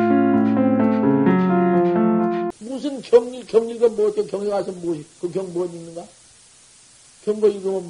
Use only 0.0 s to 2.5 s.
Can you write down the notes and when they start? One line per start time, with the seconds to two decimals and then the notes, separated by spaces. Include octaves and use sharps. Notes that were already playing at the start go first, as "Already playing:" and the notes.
Already playing: A2 F4
0.10 C#4
0.34 A2
0.57 C4
0.79 A3
1.03 C#3
1.26 F#3
1.49 F4
1.73 F3
1.95 A3
2.19 F4